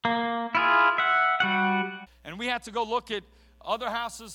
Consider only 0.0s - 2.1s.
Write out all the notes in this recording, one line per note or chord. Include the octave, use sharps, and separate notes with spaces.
A#3
E4 F4 G#4
E5 F#5
G3 F#4 F#5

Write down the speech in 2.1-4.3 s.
And we had to go look at other houses,